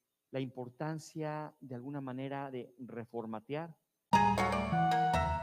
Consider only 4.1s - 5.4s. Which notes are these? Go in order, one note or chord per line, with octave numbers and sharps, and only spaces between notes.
D1 D#2 G3 G#4 G#5 A#5
F#4 A4 C#5 F5
A3 D5
E3 F#5
A#3
F1 D#2 E5 A#5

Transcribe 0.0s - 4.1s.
la importancia de alguna manera de reformatear,